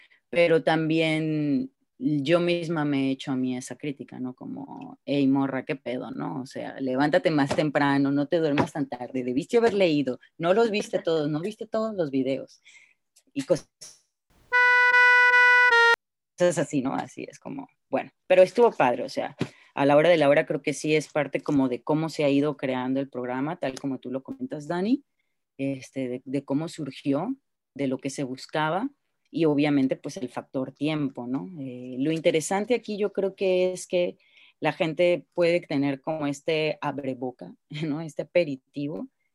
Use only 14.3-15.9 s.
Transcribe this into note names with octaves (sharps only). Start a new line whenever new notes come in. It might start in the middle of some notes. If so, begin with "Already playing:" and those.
B4
B4
B4
A#4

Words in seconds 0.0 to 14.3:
Pero también yo misma me he hecho a mí esa crítica, ¿no? Como, hey, morra, qué pedo, ¿no? O sea, levántate más temprano, no te duermas tan tarde, debiste haber leído, no los viste todos, no viste todos los videos y cosas